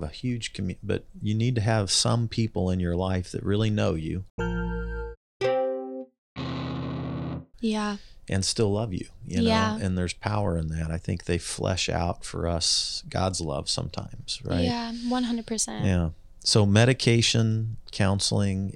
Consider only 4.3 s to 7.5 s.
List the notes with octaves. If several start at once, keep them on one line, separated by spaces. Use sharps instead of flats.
A1 F3 A#4 A5 F6 G6
C4 G4
E2 C3